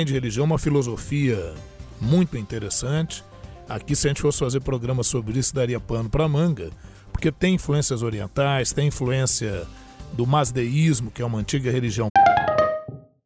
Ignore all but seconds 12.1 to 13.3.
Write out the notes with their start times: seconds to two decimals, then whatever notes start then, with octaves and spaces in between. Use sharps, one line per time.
12.16 G5
12.26 F5
12.37 G#5
12.48 D#5
12.58 D#5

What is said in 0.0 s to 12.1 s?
de religião, uma filosofia muito interessante. Aqui, se a gente fosse fazer programa sobre isso, daria pano para manga, porque tem influências orientais, tem influência do masdeísmo, que é uma antiga religião